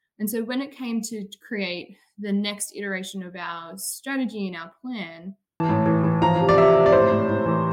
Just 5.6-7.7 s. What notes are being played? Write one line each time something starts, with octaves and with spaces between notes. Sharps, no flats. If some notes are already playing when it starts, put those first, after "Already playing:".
Already playing: E3 A5
A2
E3
E3
F3 A#5
C3
D5
C3 E5
C3
D5
A2 C5
A2
A2
E3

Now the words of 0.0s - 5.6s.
And so when it came to create the next iteration of our strategy and our plan,